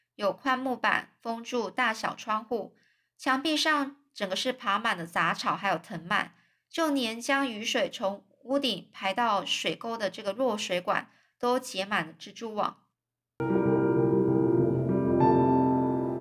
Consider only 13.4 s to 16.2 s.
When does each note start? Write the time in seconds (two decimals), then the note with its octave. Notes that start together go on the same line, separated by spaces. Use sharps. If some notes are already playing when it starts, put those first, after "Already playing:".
Already playing: C2 A#4
13.50 G3
13.55 A#4
13.65 C2
13.76 A#2 A#4
13.96 C2
14.11 G3
14.27 C2
14.43 A#2
14.58 F1
14.74 C3
14.89 G3
15.05 F2
15.20 F1 A5
15.35 C3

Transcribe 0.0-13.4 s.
有宽木板封住大小窗户，墙壁上。整个是爬满了杂草，还有藤蔓，就连将雨水从屋顶排到水沟的这个落水管都结满了蜘蛛网。